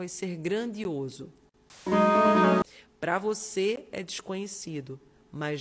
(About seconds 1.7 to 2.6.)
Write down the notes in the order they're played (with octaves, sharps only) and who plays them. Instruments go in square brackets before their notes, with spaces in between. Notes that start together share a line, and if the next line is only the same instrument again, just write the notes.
[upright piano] F#3
[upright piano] G#3 [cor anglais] D#4
[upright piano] A3
G#3
[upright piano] F#3 [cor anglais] D#4
[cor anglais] C#4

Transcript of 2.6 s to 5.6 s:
Para você é desconhecido, mas